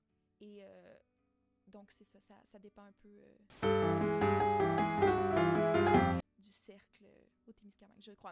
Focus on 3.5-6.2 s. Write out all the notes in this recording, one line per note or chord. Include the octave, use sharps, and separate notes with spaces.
G2 A4
E3
G#3
G2 G#4
G2 G#4
E3 G4
G#3 G#4
G2 G4
F#4
G2
E4
E3 F4
G#3 E4
G2 F4
G#4
F2 G4